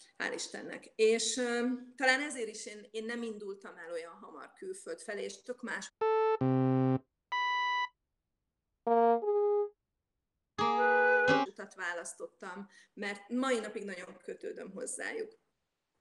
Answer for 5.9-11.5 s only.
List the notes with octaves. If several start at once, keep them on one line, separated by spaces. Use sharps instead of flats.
A4
C3
B5
A#3
G#4
A#3 G#4 D6
B4
C4 C#4 G4